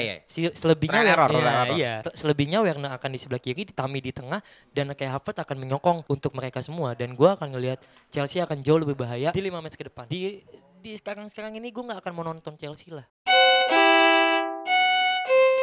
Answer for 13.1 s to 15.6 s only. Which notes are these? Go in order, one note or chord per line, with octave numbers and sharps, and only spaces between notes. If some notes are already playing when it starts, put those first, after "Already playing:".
C5 F#5
E4 G4
F#5
C5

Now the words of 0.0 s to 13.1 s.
iya. Si- selebihnya error, Iya, trial error. iya. Te- selebihnya Werner akan di sebelah kiri Tami di tengah dan kayak Havertz akan menyokong untuk mereka semua. Dan gue akan ngelihat Chelsea akan jauh lebih bahaya di lima match ke depan di di sekarang sekarang ini gue nggak akan mau nonton Chelsea lah.